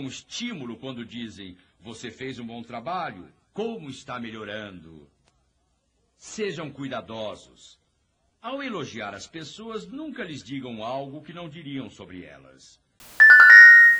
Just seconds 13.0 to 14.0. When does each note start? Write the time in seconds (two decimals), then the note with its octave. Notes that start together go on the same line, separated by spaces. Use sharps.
13.20 A6
13.30 F#6
13.40 F6
13.50 A#6